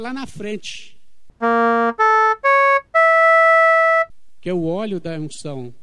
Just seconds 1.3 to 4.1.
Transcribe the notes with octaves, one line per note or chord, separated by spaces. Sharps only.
A#3
A4
C#5
E5